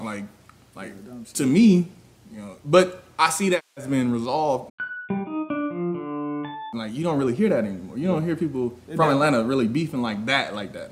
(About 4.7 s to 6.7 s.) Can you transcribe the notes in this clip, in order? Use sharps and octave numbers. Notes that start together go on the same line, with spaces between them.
F#6
G3
D#4
D4
F3
D3
A5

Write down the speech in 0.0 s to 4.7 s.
Like, like to me, you know. But I see that has been resolved.